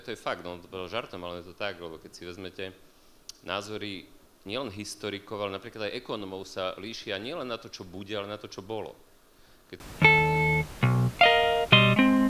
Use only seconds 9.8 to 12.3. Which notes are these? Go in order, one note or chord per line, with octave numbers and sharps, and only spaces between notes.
D#2 A4
B1
A#4 D#5 F5
B2 G3 D#5 C6
G#3 C4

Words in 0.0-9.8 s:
to je fakt, no to bolo žartom, ale je to tak, lebo keď si vezmete názory nielen historikov, ale napríklad aj ekonomov sa líšia nielen na to, čo bude, ale na to, čo bolo. Keď